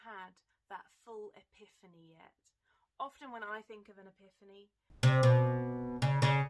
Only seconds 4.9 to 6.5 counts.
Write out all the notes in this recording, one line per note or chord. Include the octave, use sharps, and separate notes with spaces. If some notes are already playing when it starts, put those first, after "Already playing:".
C3
B2
C#3
C#3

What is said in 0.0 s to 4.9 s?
had that full epiphany yet. Often, when I think of an epiphany,